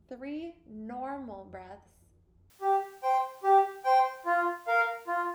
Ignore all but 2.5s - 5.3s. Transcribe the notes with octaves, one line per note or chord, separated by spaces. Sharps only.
G4
C5 G5
G4
C5 G5
F4
A#4 F5
F4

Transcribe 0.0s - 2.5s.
three normal breaths